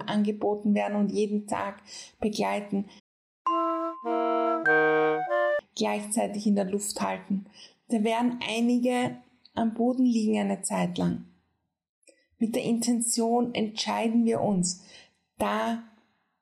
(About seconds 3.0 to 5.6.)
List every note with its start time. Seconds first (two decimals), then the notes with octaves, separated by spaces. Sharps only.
3.47 E4 C6
4.05 A#3 E4
4.66 D#3 F#5 G6
5.28 F4 D5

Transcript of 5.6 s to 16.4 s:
gleichzeitig in der Luft halten. Da werden einige am Boden liegen eine Zeit lang. Mit der Intention entscheiden wir uns. Da,